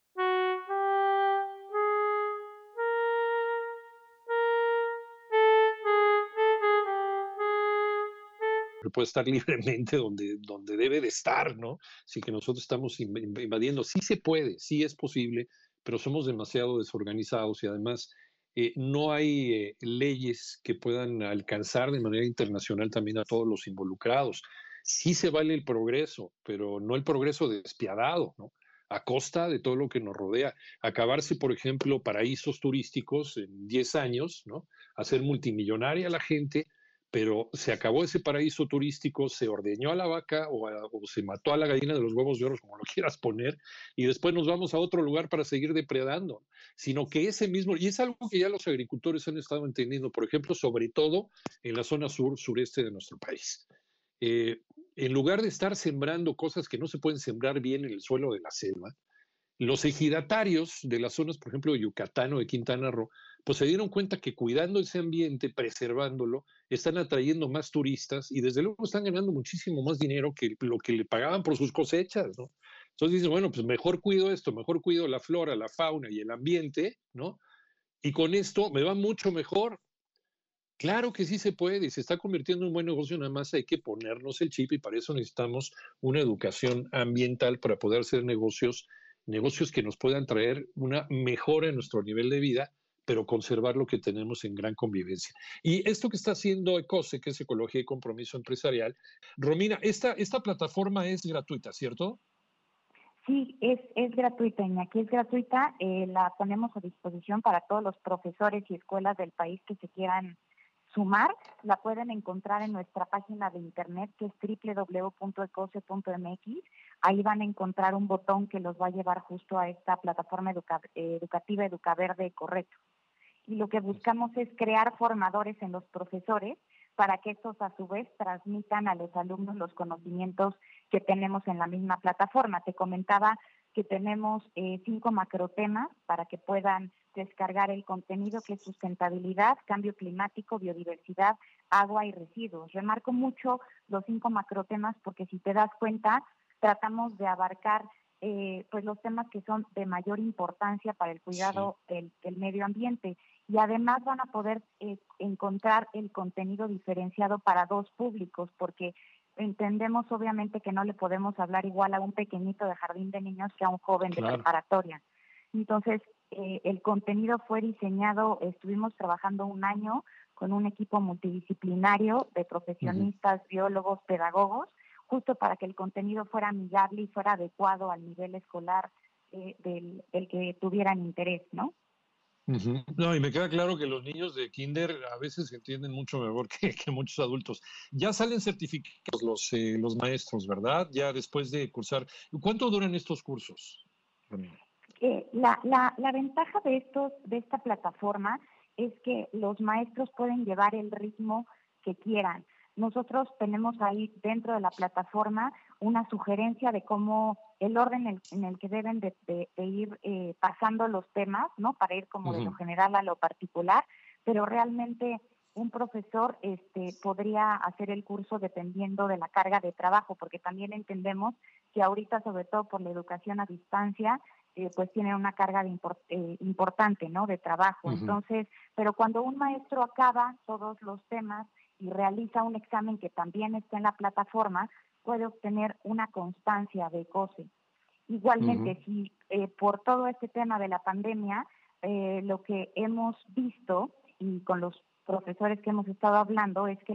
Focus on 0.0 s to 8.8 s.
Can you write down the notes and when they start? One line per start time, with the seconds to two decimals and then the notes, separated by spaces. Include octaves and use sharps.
0.18 F#4
0.69 G4
1.72 G#4
2.76 A#4
4.29 A#4
5.32 A4
5.83 G#4
6.35 A4
6.61 G#4
6.86 G4
7.38 G#4
8.41 A4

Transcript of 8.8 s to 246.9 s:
que pueda estar libremente donde, donde debe de estar, ¿no? Sin que nosotros estamos invadiendo. Sí se puede, sí es posible, pero somos demasiado desorganizados y además eh, no hay eh, leyes que puedan alcanzar de manera internacional también a todos los involucrados. Sí se vale el progreso, pero no el progreso despiadado, ¿no? a costa de todo lo que nos rodea. Acabarse, por ejemplo, paraísos turísticos en 10 años, ¿no? Hacer multimillonaria la gente pero se acabó ese paraíso turístico, se ordeñó a la vaca o, se mató a la gallina de los huevos de oro, como lo quieras poner, y después nos vamos a otro lugar para seguir depredando, sino que ese mismo, y es algo que ya los agricultores han estado entendiendo, por ejemplo, sobre todo en la zona sur, sureste de nuestro país. Eh, en lugar de estar sembrando cosas que no se pueden sembrar bien en el suelo de la selva, los ejidatarios de las zonas, por ejemplo, de Yucatán o de Quintana Roo, pues se dieron cuenta que cuidando ese ambiente, preservándolo, están atrayendo más turistas y desde luego están ganando muchísimo más dinero que lo que le pagaban por sus cosechas, ¿no? Entonces dicen, bueno, pues mejor cuido esto, mejor cuido la flora, la fauna y el ambiente, ¿no? Y con esto me va mucho mejor. Claro que sí se puede y se está convirtiendo en un buen negocio, nada más hay que ponernos el chip y para eso necesitamos una educación ambiental para poder hacer negocios, negocios que nos puedan traer una mejora en nuestro nivel de vida pero conservar lo que tenemos en gran convivencia. Y esto que está haciendo ECOSE, que es Ecología y Compromiso Empresarial, Romina, esta, esta plataforma es gratuita, ¿cierto? Sí, es, es gratuita, Iñaki, es gratuita. Eh, la ponemos a disposición para todos los profesores y escuelas del país que se quieran sumar. La pueden encontrar en nuestra página de internet que es www.ecose.mx. Ahí van a encontrar un botón que los va a llevar justo a esta plataforma educativa Educaverde Correcto y lo que buscamos es crear formadores en los profesores para que estos a su vez transmitan a los alumnos los conocimientos que tenemos en la misma plataforma. Te comentaba que tenemos eh, cinco macrotemas para que puedan descargar el contenido que es sustentabilidad, cambio climático, biodiversidad, agua y residuos. Remarco mucho los cinco macrotemas porque si te das cuenta, tratamos de abarcar eh, pues los temas que son de mayor importancia para el cuidado del, medio ambiente. Y además van a poder eh, encontrar el contenido diferenciado para dos públicos porque entendemos obviamente que no le podemos hablar igual a un pequeñito de jardín de niños que a un joven de preparatoria. Entonces, eh, el contenido fue diseñado, estuvimos trabajando un año con un equipo multidisciplinario de profesionistas, biólogos, pedagogos, justo para que el contenido fuera amigable y fuera adecuado al nivel escolar eh, del, que tuvieran interés, ¿no? No, y me queda claro que los niños de kinder a veces entienden mucho mejor que, muchos adultos. Ya salen certificados los, eh, los maestros, ¿verdad? Ya después de cursar. ¿Cuánto duran estos cursos, eh, la, la, la ventaja de, estos, de esta plataforma es que los maestros pueden llevar el ritmo que quieran. Nosotros tenemos ahí dentro de la plataforma una sugerencia de cómo el orden en el, que deben de, ir eh, pasando los temas, ¿no? Para ir como de lo general a lo particular, pero realmente un profesor este, podría hacer el curso dependiendo de la carga de trabajo, porque también entendemos que ahorita, sobre todo por la educación a distancia, eh, pues tiene una carga de eh, importante, ¿no? De trabajo. Entonces, pero cuando un maestro acaba todos los temas, y realiza un examen que también está en la plataforma, puede obtener una constancia de COSE. Igualmente, si eh, por todo este tema de la pandemia, eh, lo que hemos visto y con los profesores que hemos estado hablando es que